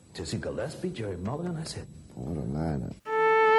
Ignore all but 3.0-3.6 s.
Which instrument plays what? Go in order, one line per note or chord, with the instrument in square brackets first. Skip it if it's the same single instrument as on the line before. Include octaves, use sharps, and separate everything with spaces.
[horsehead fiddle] A4